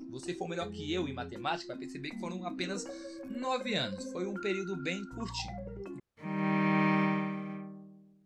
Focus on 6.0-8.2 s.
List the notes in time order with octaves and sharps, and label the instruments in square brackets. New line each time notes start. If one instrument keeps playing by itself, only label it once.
[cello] D#3 G3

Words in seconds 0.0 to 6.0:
Você for melhor que eu em matemática, vai perceber que foram apenas nove anos. Foi um período bem curtinho.